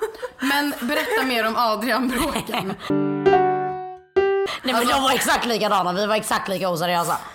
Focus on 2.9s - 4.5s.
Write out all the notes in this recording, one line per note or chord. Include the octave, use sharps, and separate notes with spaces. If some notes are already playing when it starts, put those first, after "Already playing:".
Already playing: D3 G3 D4
G4
F#4
G4